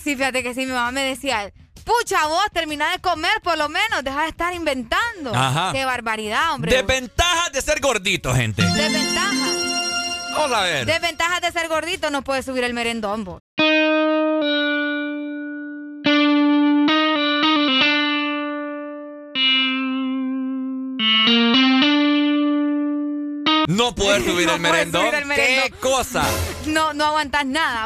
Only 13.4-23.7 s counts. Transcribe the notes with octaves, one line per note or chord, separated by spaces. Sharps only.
D#4
D4
D4
D#4
D4
D#4
D4
C4
D4
C4
A3
A#3
C4
D4
D#4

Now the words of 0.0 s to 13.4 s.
Sí, fíjate que sí, mi mamá me decía, pucha vos, termina de comer por lo menos, deja de estar inventando. Ajá. Qué barbaridad, hombre. Desventajas de ser gordito, gente. Desventaja. Vamos a ver. Desventajas de ser gordito, no puedes subir el merendón, vos.